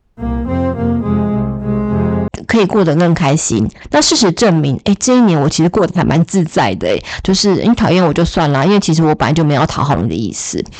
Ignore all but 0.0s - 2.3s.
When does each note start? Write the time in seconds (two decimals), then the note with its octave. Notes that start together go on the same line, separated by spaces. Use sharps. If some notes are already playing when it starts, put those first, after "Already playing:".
0.18 C2 A#2 A#3
0.46 F2 C3 C4
0.75 F2 C3 A#3
1.03 F2 C3 G#3
1.31 C2 C3
1.60 C2 C3 G#3
1.88 F2 C3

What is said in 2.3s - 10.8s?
可以过得更开心。那事实证明，诶，这一年我其实过得还蛮自在的。诶，就是你讨厌我就算了，因为其实我本来就没有讨好你的意思。